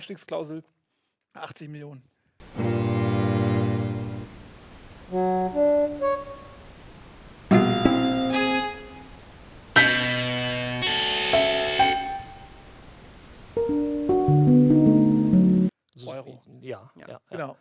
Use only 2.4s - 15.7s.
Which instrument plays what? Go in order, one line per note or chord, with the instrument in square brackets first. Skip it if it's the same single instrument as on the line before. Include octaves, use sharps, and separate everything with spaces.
[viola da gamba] G2 A#2 F4
[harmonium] F#3
D4
C#5
[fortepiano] A#1 B2 [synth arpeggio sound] G3 F4 [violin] F5
[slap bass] C4 [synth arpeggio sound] E4
[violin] G#4 G#5
[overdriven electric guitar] B2 [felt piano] G6 B6
[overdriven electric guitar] F#4 A4
[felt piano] E5
G5
[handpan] A#4
D4
F#4
D3
B3
D#4
A3
F#3